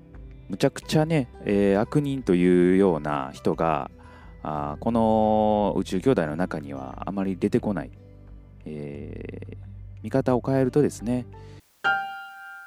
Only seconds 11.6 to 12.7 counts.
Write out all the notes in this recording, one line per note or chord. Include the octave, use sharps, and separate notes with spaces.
G5 F6 G6